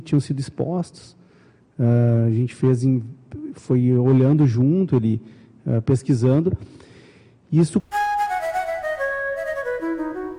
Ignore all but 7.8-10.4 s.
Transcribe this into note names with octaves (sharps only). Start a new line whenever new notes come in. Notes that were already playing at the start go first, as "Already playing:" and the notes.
G#5
G#5
F#5
E5
F#5
E5
D#5
C#5
E5
D#5
C#5
B4
E4
D#4
F#4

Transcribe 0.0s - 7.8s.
tinham sido expostos. Uh, a gente fez, em, foi olhando junto, ele uh, pesquisando. Isso